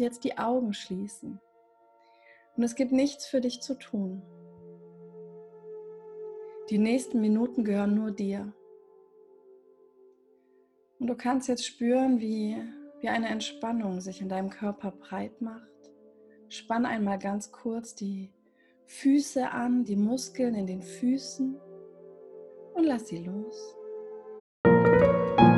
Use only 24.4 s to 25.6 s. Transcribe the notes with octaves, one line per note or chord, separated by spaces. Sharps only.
A#2 F3 A#4
A#4
B4
C#5
A#2 F3 G#5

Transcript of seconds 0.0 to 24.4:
du jetzt die Augen schließen. Und es gibt nichts für dich zu tun. Die nächsten Minuten gehören nur dir. Und du kannst jetzt spüren, wie, wie eine Entspannung sich in deinem Körper breit macht. Spann einmal ganz kurz die Füße an, die Muskeln in den Füßen und lass sie los.